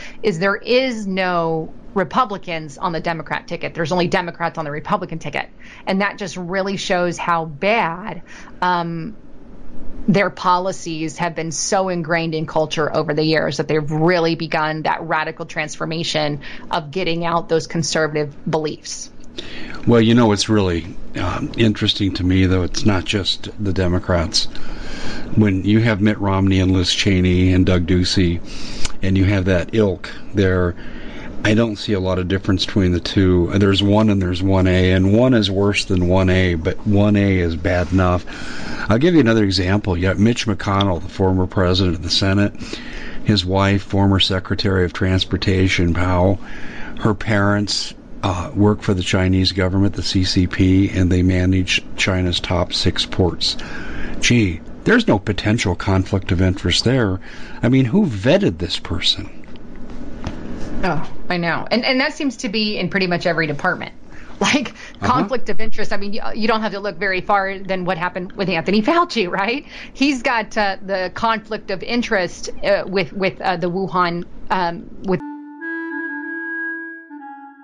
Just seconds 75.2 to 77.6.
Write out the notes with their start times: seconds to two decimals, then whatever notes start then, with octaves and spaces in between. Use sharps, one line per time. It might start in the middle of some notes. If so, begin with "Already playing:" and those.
Already playing: D4
75.59 E4
75.91 D4
76.00 E4
76.08 D4
76.23 E4
77.10 D4
77.19 C#4